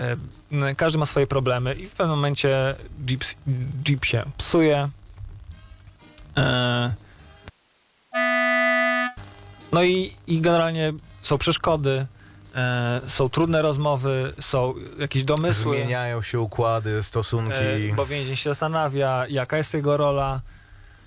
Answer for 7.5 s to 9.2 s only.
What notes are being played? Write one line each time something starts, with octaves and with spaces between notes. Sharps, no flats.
B3 E5